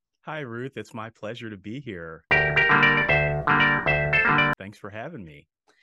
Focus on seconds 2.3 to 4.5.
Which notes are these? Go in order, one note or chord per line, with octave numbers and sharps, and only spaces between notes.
D2 G4 A#4
G4 A#4
D3 G3 A#3
A#4 D5
D5
D2 C5 E5
D3 G3 A#3
A#4 D5
D2 C5 E5
A4 C5
D3 G3 A#3
D5